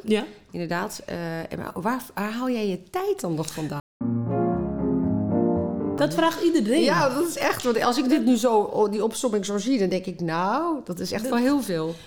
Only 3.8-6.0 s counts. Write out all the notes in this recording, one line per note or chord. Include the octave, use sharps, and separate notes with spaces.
A#2
F3 G#3 C#4 F4
C#2
C3 F3 G#3
G#2
F3 A#3 D4 F4
G2
D3 G3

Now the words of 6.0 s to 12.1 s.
dat vraagt iedereen. Ja, dat is echt... Want als ik dit nu zo, oh, die opsomming zo zie, dan denk ik... Nou, dat is echt wel heel veel.